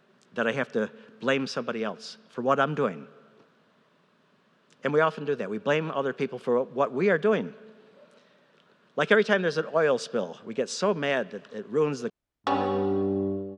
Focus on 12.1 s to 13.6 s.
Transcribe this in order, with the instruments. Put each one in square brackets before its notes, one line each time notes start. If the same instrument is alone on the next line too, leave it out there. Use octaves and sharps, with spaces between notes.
[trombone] G2 [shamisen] G3 B3 C#4